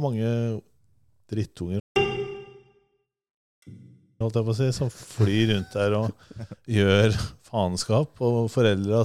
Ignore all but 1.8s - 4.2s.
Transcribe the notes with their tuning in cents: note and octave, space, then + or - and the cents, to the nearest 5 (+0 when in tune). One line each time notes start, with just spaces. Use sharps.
G4 +25